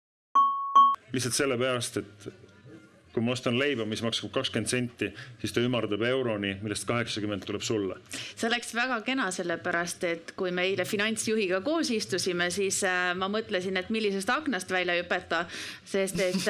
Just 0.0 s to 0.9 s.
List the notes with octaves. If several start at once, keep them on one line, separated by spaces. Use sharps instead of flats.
C#6
C#6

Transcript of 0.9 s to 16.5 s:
lihtsalt sellepärast, et kui ma ostan leiba, mis maksab kakskümmend senti, siis ta ümardab euroni, millest kaheksakümmend tuleb sulle. see oleks väga kena, sellepärast et kui me eile finantsjuhiga koos istusime, siis äh, ma mõtlesin, et millisest aknast välja hüpata. sest et